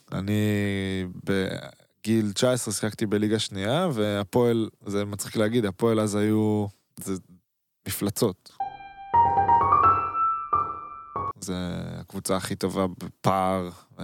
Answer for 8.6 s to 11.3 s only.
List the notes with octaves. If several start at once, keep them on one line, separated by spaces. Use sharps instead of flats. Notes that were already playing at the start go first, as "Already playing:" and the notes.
Already playing: G5
A#5
G5
G5
A#5
C#6
D6
E6
D6
C#6